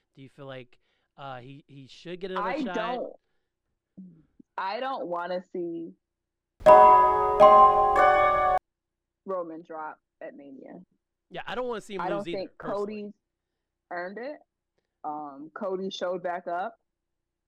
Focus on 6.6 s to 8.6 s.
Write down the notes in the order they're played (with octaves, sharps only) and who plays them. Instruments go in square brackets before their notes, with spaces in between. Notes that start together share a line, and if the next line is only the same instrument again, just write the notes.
[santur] F#3 G#4 [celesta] D#5 B5
[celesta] D#5 G5 C6
[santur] C#5 D5 F#5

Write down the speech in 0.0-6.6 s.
Do you feel like uh, he he should get another I shot? don't. I don't want to see